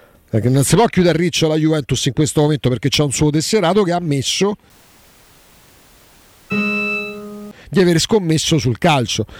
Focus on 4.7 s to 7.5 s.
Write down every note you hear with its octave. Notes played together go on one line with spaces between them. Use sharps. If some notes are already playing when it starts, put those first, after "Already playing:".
G#3 E6